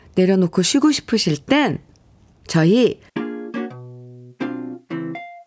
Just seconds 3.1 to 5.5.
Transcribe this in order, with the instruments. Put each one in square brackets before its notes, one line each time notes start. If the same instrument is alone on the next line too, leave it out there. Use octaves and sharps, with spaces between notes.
[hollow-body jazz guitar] A#3 D4 F4 G#4
A#3 C#4 D4 F#4
B2
B1 C4 D4 F4 F5
C#2 E3 C4
F5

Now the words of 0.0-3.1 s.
내려놓고 쉬고 싶으실 땐 저희